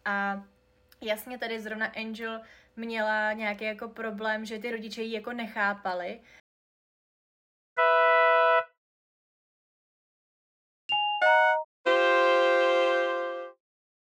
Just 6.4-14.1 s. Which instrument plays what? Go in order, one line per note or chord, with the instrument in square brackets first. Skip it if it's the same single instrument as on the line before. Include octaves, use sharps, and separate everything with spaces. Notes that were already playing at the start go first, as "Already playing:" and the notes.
[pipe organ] B4 E5
[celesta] G#5 F7
[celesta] D#5 A#5 [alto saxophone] F#5
[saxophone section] F4 G4 C5